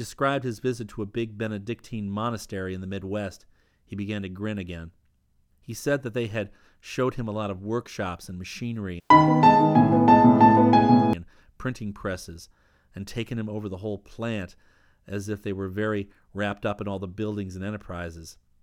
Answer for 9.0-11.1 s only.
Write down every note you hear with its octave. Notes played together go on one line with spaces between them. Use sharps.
D#3 B5
B3
G#3 A5
D#3
A2 G#5
B3
G#3 A5
A2
A2 A5
B3
G#3 G#5
A2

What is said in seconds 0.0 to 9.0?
described his visit to a big Benedictine monastery in the Midwest, he began to grin again. He said that they had showed him a lot of workshops and machinery